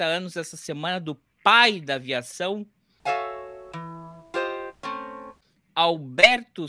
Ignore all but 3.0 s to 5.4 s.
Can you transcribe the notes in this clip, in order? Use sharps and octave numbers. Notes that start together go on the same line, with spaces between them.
F#4 A4 C#5 E5 F5 G#5
E3
F4 G4 C5 D#5
A3 C4 C#4